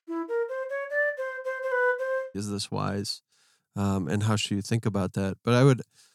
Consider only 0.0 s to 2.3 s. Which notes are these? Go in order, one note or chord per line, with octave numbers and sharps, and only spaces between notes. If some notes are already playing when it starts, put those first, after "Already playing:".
E4
A#4
C5
C#5
D5
C5
C5
C5
B4
C5